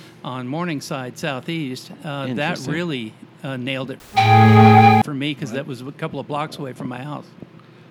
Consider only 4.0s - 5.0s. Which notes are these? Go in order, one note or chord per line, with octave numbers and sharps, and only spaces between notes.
A2 G#4 G5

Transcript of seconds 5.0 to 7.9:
for me because that was a couple of blocks away from my house.